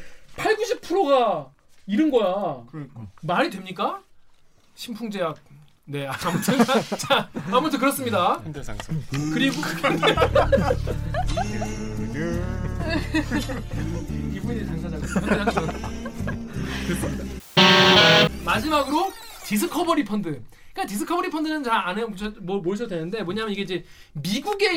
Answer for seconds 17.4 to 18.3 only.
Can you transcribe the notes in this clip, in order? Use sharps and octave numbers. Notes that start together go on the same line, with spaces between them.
F#3 G3
E3 G#3